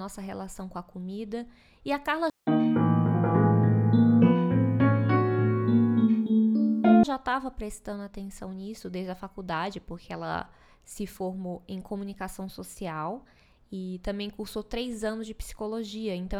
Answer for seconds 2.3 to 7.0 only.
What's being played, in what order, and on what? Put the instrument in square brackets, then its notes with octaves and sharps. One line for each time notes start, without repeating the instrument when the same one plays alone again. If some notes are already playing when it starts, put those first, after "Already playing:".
[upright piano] D#3 [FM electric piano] A#3
[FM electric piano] A2 [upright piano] E3
[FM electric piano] A2 [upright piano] E3
[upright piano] F3
E3
[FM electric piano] A2 [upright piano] G#3
[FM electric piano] A2
A#3
[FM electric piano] F3 [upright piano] B3
[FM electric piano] A2 [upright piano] C4
[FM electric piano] A2 [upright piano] C#4
[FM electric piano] D4 [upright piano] F#4
[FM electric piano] A2
A#3
A3
A3
D4
[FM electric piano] A3 [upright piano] F4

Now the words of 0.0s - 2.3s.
nossa relação com a comida. E a Carla